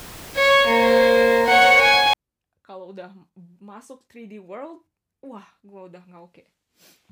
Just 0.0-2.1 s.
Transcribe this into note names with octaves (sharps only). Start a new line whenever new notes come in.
C#5
A#3 C5
C#5 F#5
G#5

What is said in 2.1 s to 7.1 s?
Kalau udah masuk 3D world, wah, gue udah nggak oke.